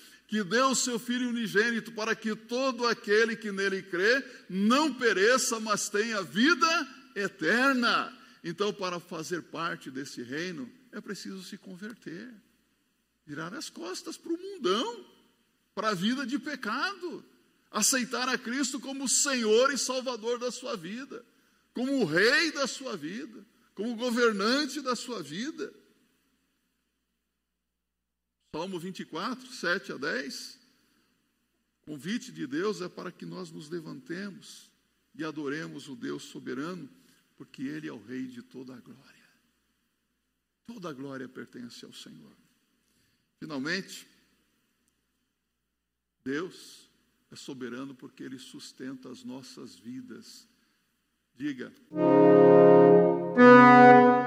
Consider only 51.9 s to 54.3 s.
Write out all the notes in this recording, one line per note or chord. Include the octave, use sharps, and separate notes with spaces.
C#3 F3 D#4
C#3 B3